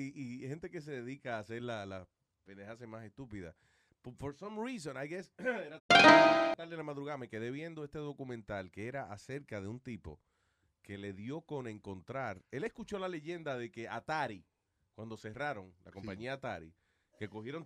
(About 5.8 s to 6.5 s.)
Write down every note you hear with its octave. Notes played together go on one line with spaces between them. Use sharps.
D#4 E4 F5 G5 G#5